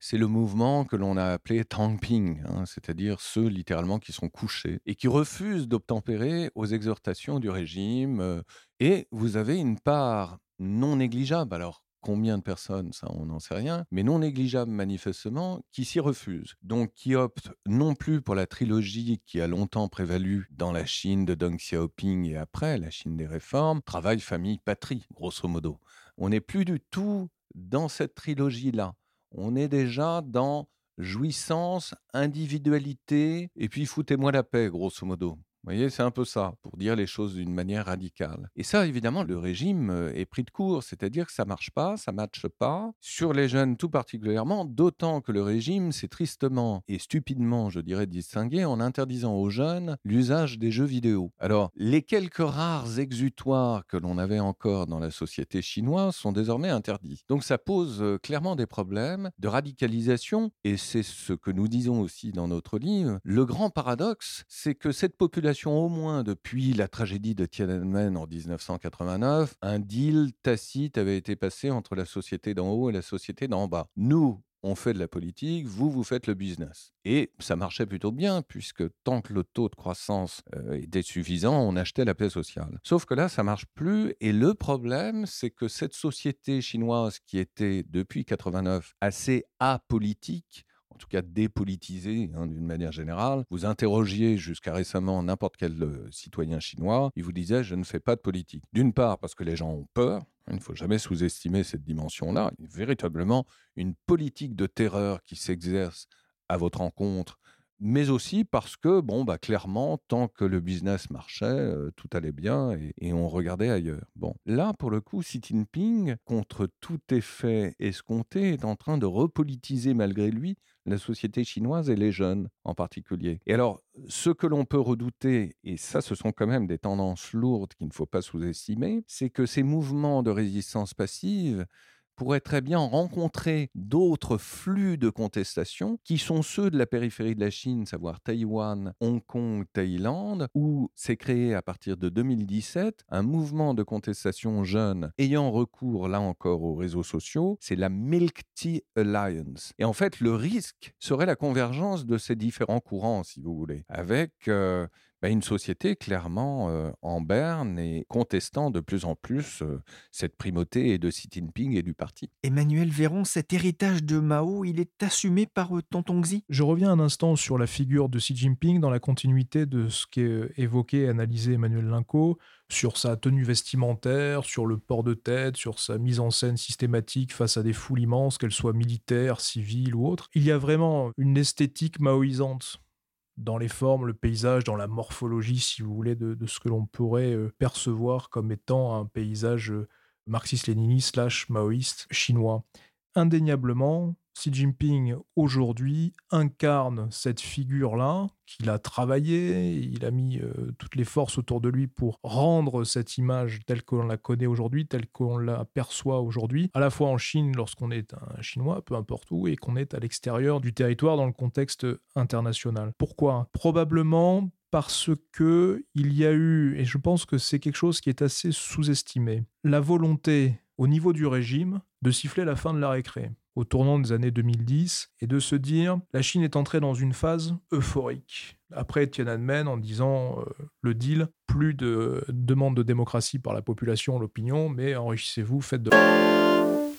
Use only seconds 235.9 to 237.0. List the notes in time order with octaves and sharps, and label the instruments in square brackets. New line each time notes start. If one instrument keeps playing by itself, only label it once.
[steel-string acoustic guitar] F3 A3 G4 [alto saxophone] D4 [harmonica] F4 [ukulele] C#5